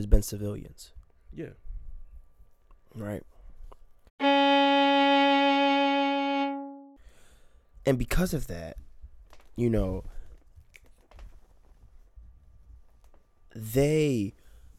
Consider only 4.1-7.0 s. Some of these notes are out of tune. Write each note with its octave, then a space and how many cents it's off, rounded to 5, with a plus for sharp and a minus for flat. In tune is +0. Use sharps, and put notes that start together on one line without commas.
C#4 +10